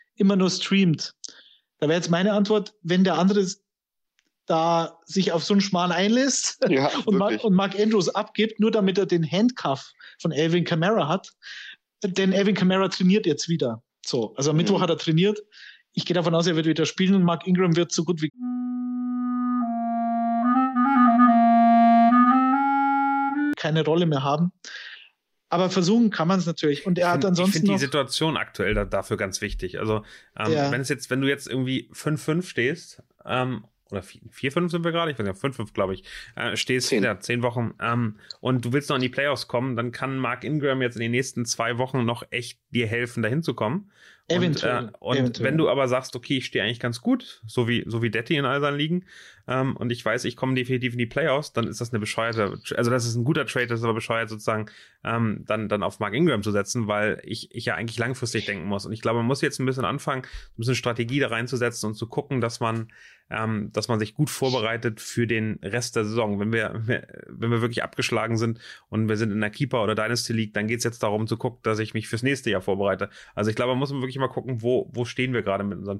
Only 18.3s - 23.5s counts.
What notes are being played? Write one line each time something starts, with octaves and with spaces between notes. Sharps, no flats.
B3
A#3
B3
C4
B3
C#4
B3
A#3
B3
A#3
B3
B3
C4
C#4
C#4
D4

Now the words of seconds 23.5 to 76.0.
keine Rolle mehr haben. Aber versuchen kann man es natürlich. Und er ich hat ansonsten. Ich finde die Situation aktuell da, dafür ganz wichtig. Also, ähm, ja. wenn es jetzt, wenn du jetzt irgendwie 5-5 stehst, ähm, oder 4-5 sind wir gerade, ich weiß nicht, 5-5 glaube ich, äh, stehst zehn. ja, zehn Wochen ähm, und du willst noch in die Playoffs kommen, dann kann Mark Ingram jetzt in den nächsten zwei Wochen noch echt dir helfen, dahin zu kommen. Eventuell. Und, äh, und Eventuell. wenn du aber sagst, okay, ich stehe eigentlich ganz gut, so wie so wie Detti in all seinen Ligen, ähm, und ich weiß, ich komme definitiv in die Playoffs, dann ist das eine bescheuerte, also das ist ein guter Trade, das ist aber bescheuert sozusagen, ähm, dann dann auf Mark Ingram zu setzen, weil ich ich ja eigentlich langfristig denken muss. Und ich glaube, man muss jetzt ein bisschen anfangen, ein bisschen Strategie da reinzusetzen und zu gucken, dass man ähm, dass man sich gut vorbereitet für den Rest der Saison. Wenn wir wenn wir wirklich abgeschlagen sind und wir sind in der Keeper oder Dynasty League, dann geht's jetzt darum zu gucken, dass ich mich fürs nächste Jahr vorbereite. Also ich glaube, man muss wirklich mal gucken, wo, wo stehen wir gerade mit unserem